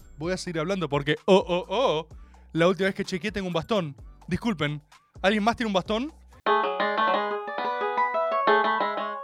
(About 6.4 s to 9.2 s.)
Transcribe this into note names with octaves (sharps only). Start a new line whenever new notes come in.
A3 G#4
F#3 G#4
G#3 D5
A3 B4
F#3
G#3 G#4
G#4
D5
B3
B4
G#4
B5
E5
C#5
A3 G#4
A3 B5
G#3 E5
G#3 C#5